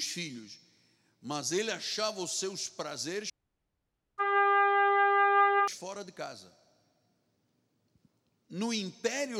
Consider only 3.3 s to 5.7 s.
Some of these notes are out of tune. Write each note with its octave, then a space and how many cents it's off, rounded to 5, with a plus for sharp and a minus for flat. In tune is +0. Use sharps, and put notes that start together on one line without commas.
G4 +40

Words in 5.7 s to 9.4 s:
fora de casa. no Império